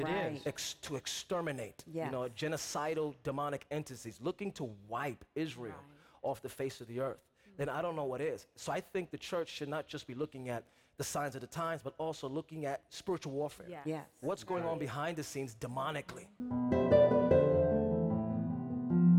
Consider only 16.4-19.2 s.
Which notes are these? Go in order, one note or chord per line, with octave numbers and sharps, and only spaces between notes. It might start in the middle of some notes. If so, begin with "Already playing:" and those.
Already playing: B3
B2
G3 C5 E5
B2 B4 D5
B3 B4 D5
D3 C5 E5
E2
A3
E3
A2
B3
C3
B3
F3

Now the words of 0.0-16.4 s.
Right. ex- to exterminate, you know, genocidal demonic entities looking to wipe Israel off the face of the earth, then I don't know what is. So I think the church should not just be looking at the signs of the times, but also looking at spiritual warfare. Yes. Yes. What's going on behind the scenes demonically?